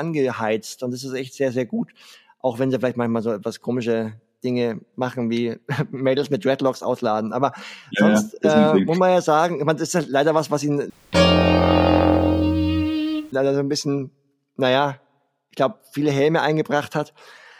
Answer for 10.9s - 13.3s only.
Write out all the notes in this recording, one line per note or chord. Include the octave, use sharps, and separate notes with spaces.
F1 F2 D#4 A#4 C#5 D6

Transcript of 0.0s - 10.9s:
angeheizt und das ist echt sehr, sehr gut. Auch wenn sie vielleicht manchmal so etwas komische Dinge machen, wie Mädels mit Dreadlocks ausladen. Aber ja, sonst ja, äh, muss man ja sagen, das ist halt leider was, was ihnen